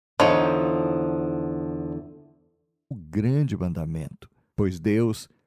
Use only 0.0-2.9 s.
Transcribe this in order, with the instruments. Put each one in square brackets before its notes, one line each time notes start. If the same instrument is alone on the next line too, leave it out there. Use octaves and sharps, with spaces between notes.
[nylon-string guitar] E2 D3 [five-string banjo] F3 D#4 C#5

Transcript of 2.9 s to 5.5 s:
grande mandamento, pois Deus